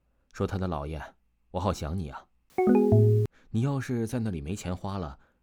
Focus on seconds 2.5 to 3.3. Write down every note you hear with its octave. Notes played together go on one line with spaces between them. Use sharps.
F#4
G#3 B3
G#4
A2